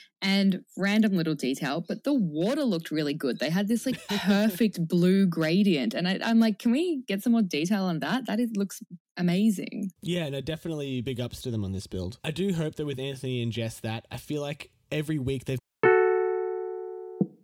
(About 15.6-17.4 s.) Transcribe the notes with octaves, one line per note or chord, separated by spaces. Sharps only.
F#4 A4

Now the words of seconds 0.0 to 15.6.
and random little detail, but the water looked really good. They had this like perfect blue gradient. And I, am like, can we get some more detail on that? That is, looks amazing. Yeah, no, definitely big ups to them on this build. I do hope that with Anthony and Jess that I feel like every week they've